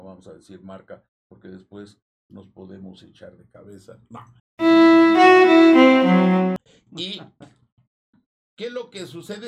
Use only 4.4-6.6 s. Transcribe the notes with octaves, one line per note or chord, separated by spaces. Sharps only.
E4
F#4
E4
C4
F#3